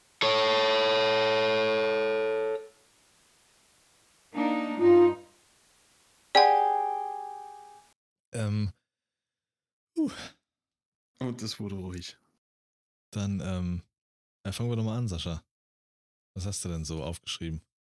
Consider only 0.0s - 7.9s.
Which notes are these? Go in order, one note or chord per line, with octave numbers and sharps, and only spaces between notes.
A4 C#5
A#3 D4 D#4
G2 D#4 F4
G4 G#4 D5 F#5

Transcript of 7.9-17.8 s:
Ähm, Und es wurde ruhig. dann ähm, fangen wir doch mal an, Sascha. Was hast du denn so aufgeschrieben?